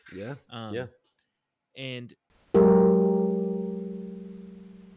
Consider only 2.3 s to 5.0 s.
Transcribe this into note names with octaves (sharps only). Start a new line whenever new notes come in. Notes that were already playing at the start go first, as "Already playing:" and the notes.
F#3 G#3 G4 A#4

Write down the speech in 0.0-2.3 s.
yeah, Um, Yeah. And,